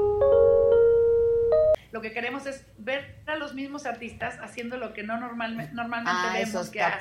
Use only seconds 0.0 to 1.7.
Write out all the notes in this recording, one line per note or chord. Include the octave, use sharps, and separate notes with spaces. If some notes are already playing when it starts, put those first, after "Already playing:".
Already playing: G#4
C#5
A#4
A#4
D#5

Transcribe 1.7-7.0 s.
Lo que queremos es ver a los mismos artistas haciendo lo que no normalme- normalmente Ah, vemos eso que está hacen.